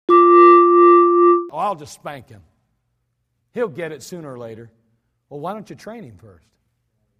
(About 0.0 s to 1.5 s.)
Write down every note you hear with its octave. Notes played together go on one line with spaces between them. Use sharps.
F4 D6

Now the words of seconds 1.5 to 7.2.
Oh, I'll just spank him. He'll get it sooner or later. Well, why don't you train him first?